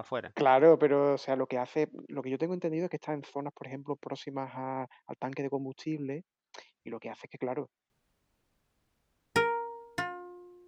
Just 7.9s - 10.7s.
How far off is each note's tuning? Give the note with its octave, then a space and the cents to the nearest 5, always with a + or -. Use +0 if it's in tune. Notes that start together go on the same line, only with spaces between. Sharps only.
A#4 +5
F4 +30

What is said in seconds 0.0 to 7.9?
afuera. claro, pero, o sea, lo que hace, lo que yo tengo entendido es que está en zonas, por ejemplo, próximas a- al tanque de combustible, y lo que hace es que, claro,